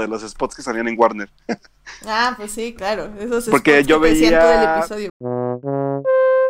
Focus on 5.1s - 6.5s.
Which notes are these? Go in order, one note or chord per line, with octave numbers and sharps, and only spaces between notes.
B2
C#3
C5